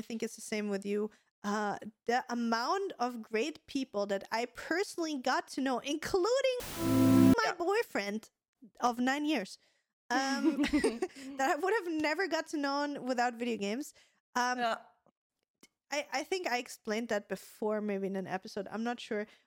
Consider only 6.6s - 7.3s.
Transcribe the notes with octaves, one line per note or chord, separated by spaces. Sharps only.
A2 E3 G3 C4 E4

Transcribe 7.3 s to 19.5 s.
my Yeah. boyfriend of nine years, um, that I would have never got to know without video games. Um, yeah. I, I think I explained that before, maybe in an episode. I'm not sure.